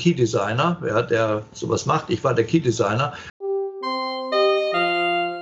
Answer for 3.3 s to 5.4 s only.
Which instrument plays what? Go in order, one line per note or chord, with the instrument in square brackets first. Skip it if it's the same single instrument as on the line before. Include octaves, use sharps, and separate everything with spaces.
[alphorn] G4
[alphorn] C4 [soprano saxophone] C6
[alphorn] G4 [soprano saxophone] D#5
[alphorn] F3 [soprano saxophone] F5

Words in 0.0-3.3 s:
Key-Designer, ja, der sowas macht. Ich war der Key-Designer.